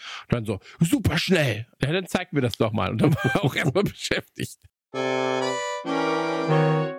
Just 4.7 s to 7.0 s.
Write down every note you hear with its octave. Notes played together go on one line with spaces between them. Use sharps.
C3 A4 D5 G#5
B4 D5 B5
E3 C#4 D4 A#4 G5 D6
D#3 C4 F#4 C#5